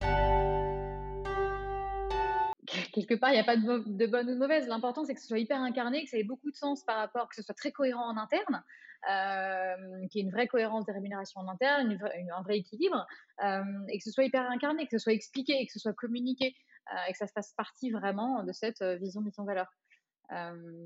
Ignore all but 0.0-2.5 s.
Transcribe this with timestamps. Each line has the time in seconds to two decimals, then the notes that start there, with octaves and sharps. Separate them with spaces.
0.01 G1 G3 F#5 A5
1.25 G4
2.10 F#4 A5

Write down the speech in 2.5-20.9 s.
quelque part, il n'y a pas de, de, bonne ou de mauvaise. L'important, c'est que ce soit hyper incarné, que ça ait beaucoup de sens par rapport, que ce soit très cohérent en interne, euh, qu'il y ait une vraie cohérence des rémunérations en interne, un vrai équilibre, euh, et que ce soit hyper incarné, que ce soit expliqué, que ce soit communiqué, euh, et que ça se fasse partie vraiment de cette vision mission-valeur.